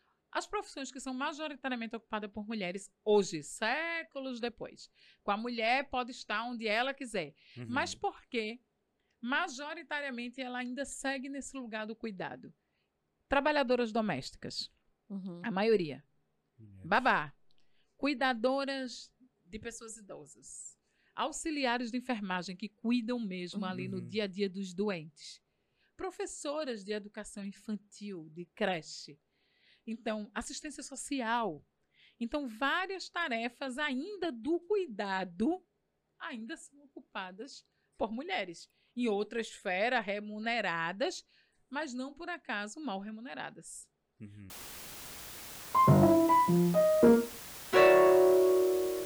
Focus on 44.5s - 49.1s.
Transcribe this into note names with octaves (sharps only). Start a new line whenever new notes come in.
C6
G1
E4
B5
F3
D#5
A#3
E4 F#4 A#4 C#5 D5 E5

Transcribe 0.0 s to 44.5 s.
as profissões que são majoritariamente ocupadas por mulheres hoje, séculos depois, com a mulher pode estar onde ela quiser, Uhum. mas por que majoritariamente ela ainda segue nesse lugar do cuidado? Trabalhadoras domésticas, Uhum. a maioria. Mulheres. Babá, cuidadoras de pessoas idosas, auxiliares de enfermagem que cuidam mesmo ali no Uhum. dia a dia dos doentes, professoras de educação infantil, de creche, então assistência social. Então várias tarefas ainda do cuidado ainda são ocupadas por mulheres em outra esfera remuneradas, mas não por acaso mal remuneradas Uhum.